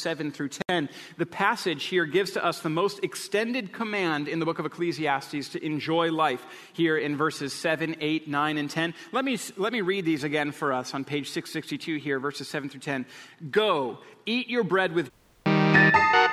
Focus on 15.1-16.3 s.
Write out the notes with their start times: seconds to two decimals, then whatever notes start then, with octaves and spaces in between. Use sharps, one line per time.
15.46 D#3 G3
15.74 A6 A#6 D#7
15.94 A5 D#6 C7
16.13 F#4 A#4 F#5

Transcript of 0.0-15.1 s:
7 through 10. The passage here gives to us the most extended command in the book of Ecclesiastes to enjoy life here in verses 7, 8, 9, and 10. Let me, let me read these again for us on page 662 here, verses 7 through 10. Go, eat your bread with